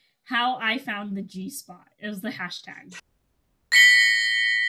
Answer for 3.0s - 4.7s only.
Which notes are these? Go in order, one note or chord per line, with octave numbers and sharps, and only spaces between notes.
A#6 B6 C#7 G7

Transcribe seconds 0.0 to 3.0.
how I found the G spot. It was the hashtag.